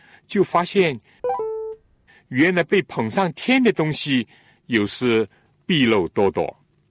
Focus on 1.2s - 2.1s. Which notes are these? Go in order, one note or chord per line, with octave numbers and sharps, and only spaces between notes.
B4
G5
B5
A4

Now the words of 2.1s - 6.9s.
原来被捧上天的东西，有时弊漏多多，